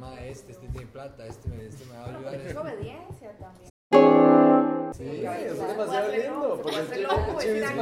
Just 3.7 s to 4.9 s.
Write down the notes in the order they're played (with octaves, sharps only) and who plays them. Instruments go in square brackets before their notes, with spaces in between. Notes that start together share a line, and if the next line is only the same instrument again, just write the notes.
[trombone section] E3 C4 D4 [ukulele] G#4 C#5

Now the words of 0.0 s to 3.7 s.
mae, este, este tiene plata, este me, este me va a ayudar. Es este- obediencia también.